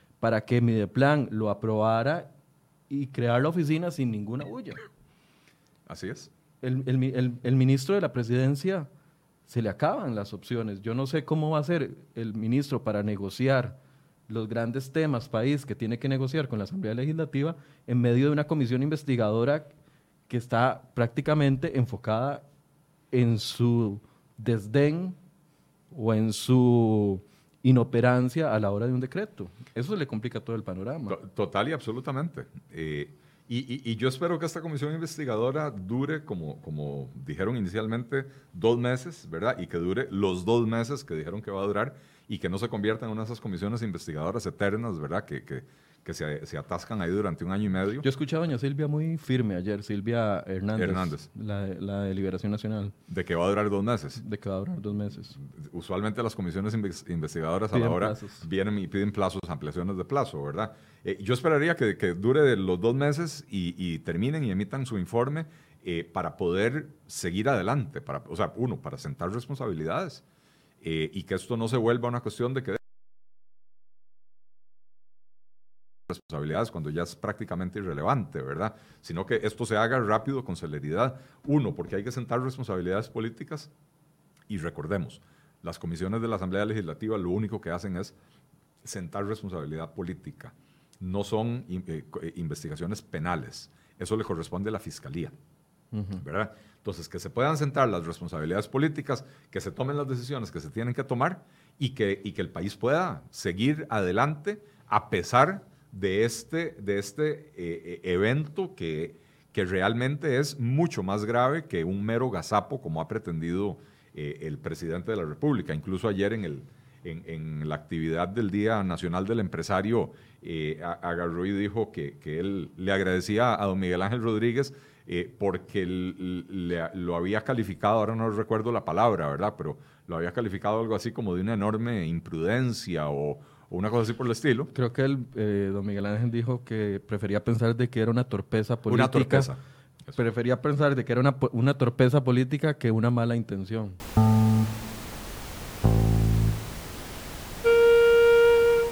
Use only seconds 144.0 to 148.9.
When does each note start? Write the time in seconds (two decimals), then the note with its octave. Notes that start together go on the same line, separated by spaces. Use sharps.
144.17 A2
145.84 A1
147.65 A#4